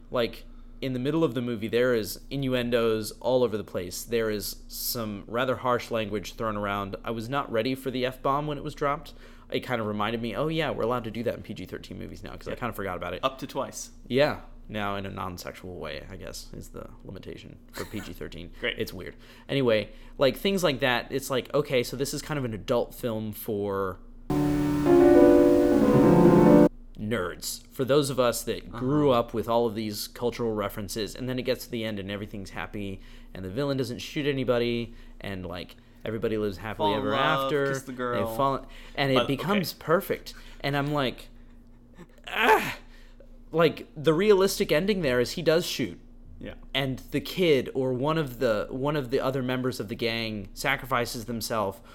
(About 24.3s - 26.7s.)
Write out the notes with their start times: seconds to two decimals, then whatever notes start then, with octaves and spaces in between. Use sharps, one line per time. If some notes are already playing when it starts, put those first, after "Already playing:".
Already playing: D3 F#3
24.86 C#4 F4
25.00 D4 F#4
25.14 B3 D4
25.71 A3 C#4
25.81 G#3 B3
25.92 D3 F#3
26.03 F3
26.14 D3 F#3
26.25 F3 G#3
26.36 F#3 A3
26.46 B3 D4